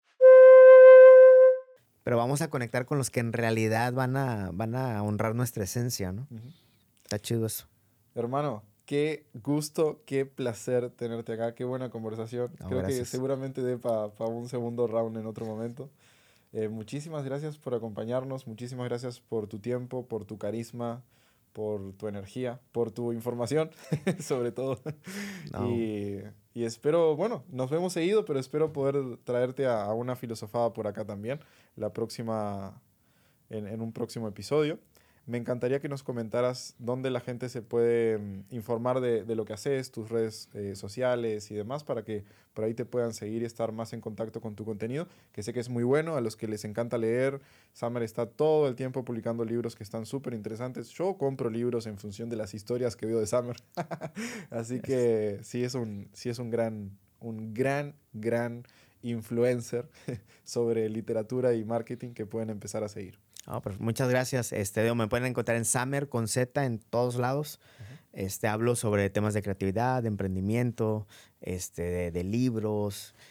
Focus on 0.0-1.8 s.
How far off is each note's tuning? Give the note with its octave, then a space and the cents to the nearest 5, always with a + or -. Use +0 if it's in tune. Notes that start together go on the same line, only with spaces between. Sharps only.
C5 -20